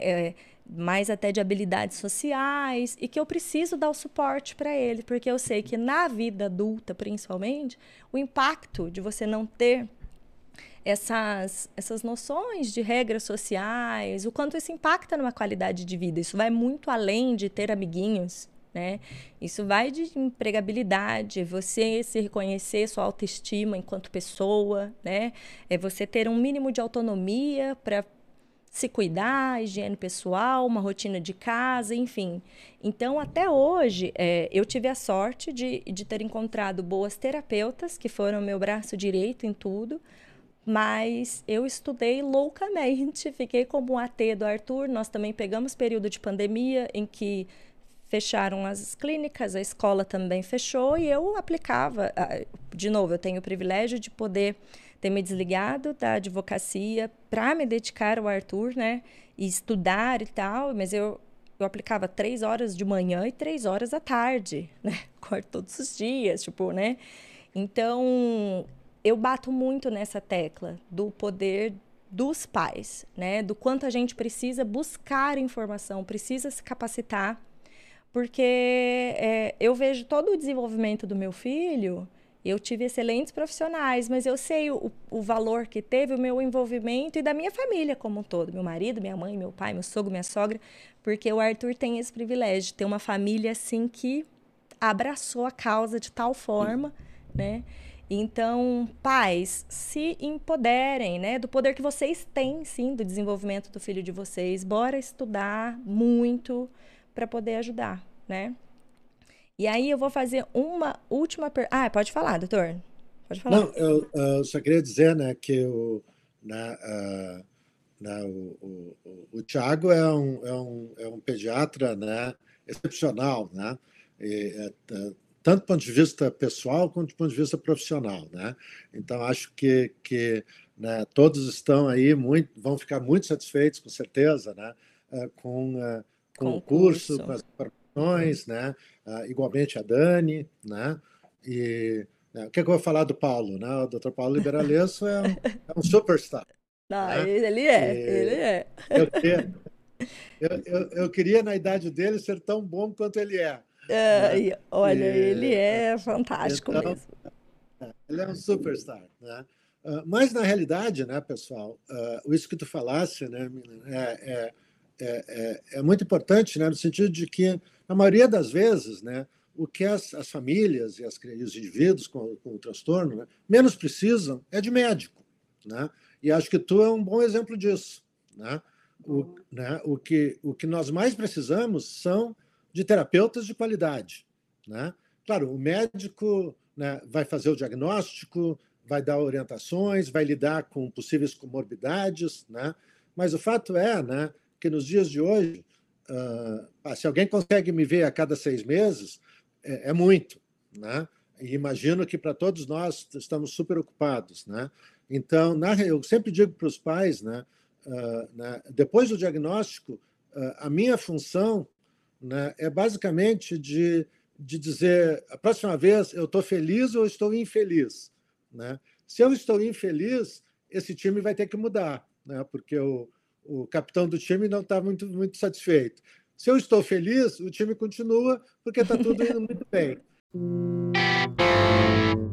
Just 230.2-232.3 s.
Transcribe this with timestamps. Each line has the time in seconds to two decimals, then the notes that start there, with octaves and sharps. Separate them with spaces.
230.35 B2 F3
230.95 B3 G4
231.39 G#1 G2 E3 F3 A3
231.69 A2